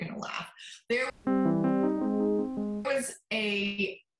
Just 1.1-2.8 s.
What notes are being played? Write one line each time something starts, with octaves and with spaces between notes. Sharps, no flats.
G3 C4
E3
C4
D#4
G#3 C4
D#4
C4
G#3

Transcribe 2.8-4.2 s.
was a